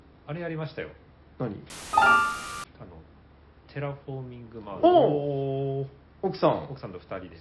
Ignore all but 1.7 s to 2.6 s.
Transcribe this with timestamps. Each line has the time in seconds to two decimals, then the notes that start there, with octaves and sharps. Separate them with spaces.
1.93 D#6
1.97 A5
2.02 F6
2.06 D6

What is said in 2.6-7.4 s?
あの、テラフォーミングマウンおお奥さん奥。さんと二人で。